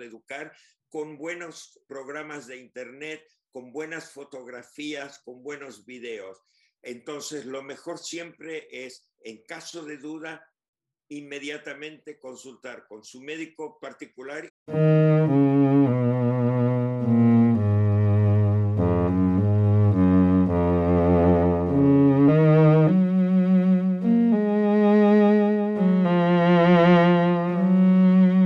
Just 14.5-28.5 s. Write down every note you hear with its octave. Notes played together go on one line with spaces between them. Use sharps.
D#3
C#3
B2
A#2
G#2
F2
F#2
G#2
F#2
F2
C#3
D#3
F#3
A#3
G#3
F#3
F3
F#3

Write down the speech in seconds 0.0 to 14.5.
de educar con buenos programas de Internet, con buenas fotografías, con buenos videos. Entonces, lo mejor siempre es, en caso de duda, inmediatamente consultar con su médico particular